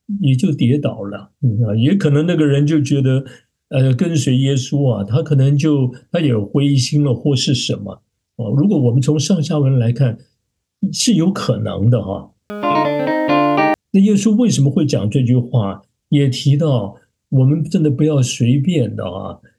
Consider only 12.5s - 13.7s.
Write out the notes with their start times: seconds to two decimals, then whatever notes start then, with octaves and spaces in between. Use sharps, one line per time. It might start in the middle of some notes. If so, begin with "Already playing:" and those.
Already playing: G#3
12.63 D4 F4
12.70 D3 D#4
12.85 D4
12.99 C4
13.07 D#4
13.28 D3 D4 F4
13.57 G#3 D#4 G4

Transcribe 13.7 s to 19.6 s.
那耶稣为什么会讲这句话？也提到我们真的不要随便的啊。